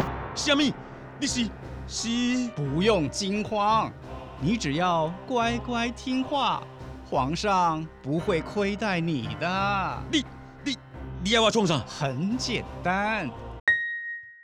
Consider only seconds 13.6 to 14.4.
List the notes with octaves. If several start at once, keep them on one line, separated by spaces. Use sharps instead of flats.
A#6